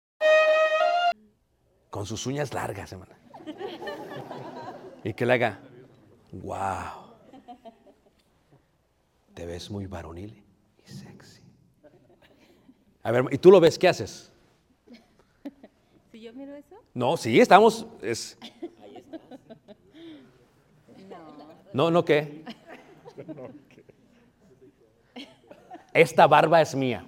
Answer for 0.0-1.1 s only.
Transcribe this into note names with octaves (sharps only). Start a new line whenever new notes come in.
D#5
D#5
F5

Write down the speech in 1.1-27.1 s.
Con sus uñas largas, hermano. Y que le haga, wow. Te ves muy varonil y sexy. A ver, ¿y tú lo ves? ¿Qué haces? Si yo miro eso, No, sí, estamos. Es... No, no, ¿qué? Esta barba es mía.